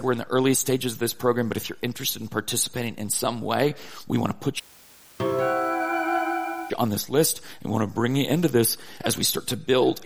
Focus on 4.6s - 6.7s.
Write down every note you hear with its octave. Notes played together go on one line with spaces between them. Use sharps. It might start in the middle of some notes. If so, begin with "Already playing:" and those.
C3 E4 C#6
C#5 F#5 G5 F#6